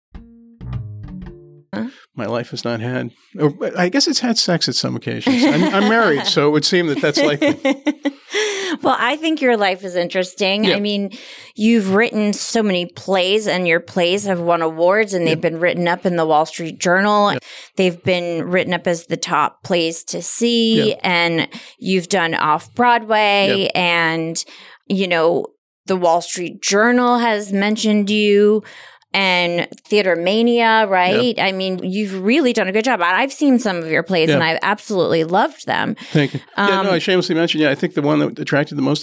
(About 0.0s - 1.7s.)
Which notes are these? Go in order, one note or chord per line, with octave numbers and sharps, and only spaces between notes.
A#3
B1
G#2
D3 F#3
D3 F4